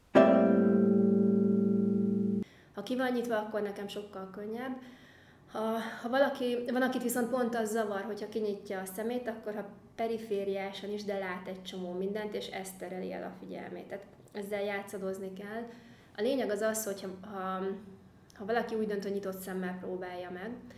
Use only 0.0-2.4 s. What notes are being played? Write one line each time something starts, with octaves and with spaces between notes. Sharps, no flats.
A2 G3 A#3 C4 D5 E5